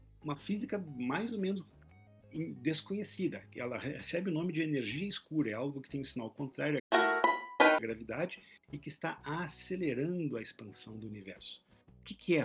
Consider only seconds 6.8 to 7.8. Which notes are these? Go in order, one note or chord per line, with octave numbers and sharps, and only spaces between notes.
A3 E4 F#4 A#4
B5
D#3 D#4 A#4 B4 B5